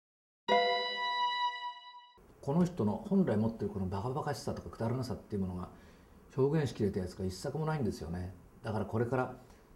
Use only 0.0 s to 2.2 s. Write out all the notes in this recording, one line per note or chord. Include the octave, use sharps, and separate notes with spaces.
B4 F5 B5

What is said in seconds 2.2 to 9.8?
この人の本来持ってるこのバカバカしさとかくだらなさっていうものが表現しきれたやつが一作もないんですよね。だからこれから